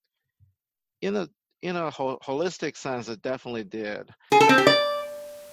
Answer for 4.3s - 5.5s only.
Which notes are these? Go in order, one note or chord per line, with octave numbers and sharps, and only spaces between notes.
G#4
A4
C4
G4
D5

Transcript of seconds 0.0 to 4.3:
In a in a ho- holistic sense, it definitely did.